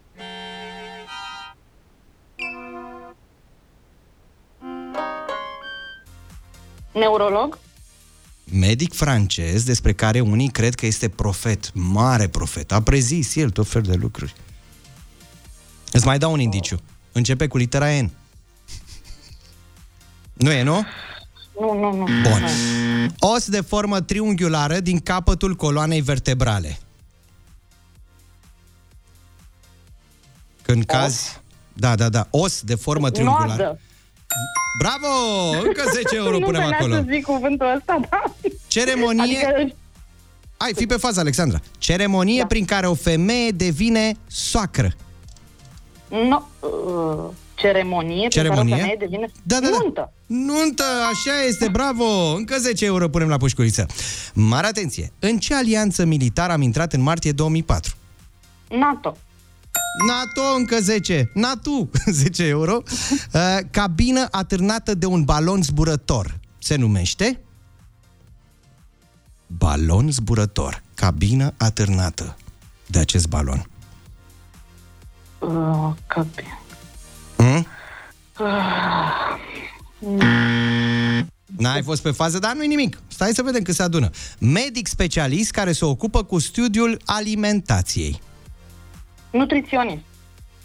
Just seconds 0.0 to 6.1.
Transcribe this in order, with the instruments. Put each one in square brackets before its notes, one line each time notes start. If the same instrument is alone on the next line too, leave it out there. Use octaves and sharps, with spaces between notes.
[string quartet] F#3 A4 F5 G5 A#5
G5 A#5 B5 D#6 F6
[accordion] B3 F4 [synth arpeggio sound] D7 E7
[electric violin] C4 F4
[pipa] G3 D#4 [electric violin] C#5
[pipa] G#3 C#5 [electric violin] C6
[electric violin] G6